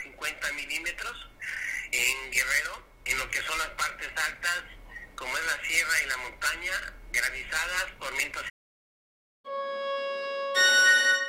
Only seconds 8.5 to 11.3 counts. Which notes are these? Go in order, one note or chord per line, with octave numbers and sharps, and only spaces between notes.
C#5
F#6 A#6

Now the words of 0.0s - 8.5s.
50 milímetros en Guerrero, en lo que son las partes altas, como es la sierra y la montaña, granizadas, tormentas